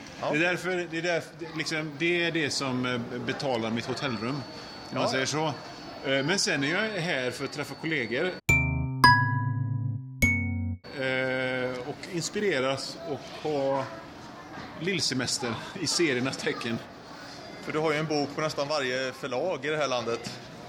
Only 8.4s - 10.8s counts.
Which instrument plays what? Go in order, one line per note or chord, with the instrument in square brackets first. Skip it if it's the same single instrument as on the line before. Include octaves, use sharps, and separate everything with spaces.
[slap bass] D#2 [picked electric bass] C3 [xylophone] D7
[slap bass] A2 C#3 B3 [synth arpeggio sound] B5 [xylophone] G#6
[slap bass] F#2 A#3 C4 [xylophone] C#7